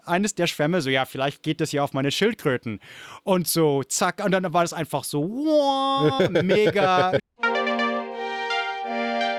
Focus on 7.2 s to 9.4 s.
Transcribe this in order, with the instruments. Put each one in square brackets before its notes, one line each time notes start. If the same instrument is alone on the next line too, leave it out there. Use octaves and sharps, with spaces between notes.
[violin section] A#3 G4 C5 [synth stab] A#4
[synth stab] D5
D5
D5
[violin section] G4 A#4 G5
[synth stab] F5
[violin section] A#3 G4 D5 F5
[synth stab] G5